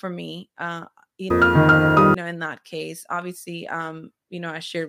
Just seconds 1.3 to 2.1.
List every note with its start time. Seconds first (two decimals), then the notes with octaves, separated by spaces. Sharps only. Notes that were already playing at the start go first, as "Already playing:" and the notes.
Already playing: F2 A#3 D#6
1.42 F6
1.55 D#3
1.69 F6
1.97 G3 D#6